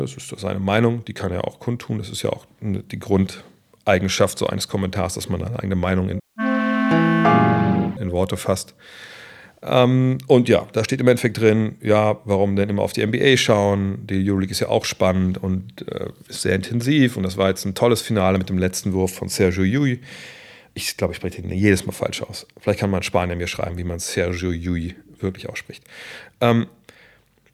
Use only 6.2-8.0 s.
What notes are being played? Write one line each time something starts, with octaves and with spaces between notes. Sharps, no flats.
A3 C4
E3
F#2 A#2 G3 G#4 F5 D6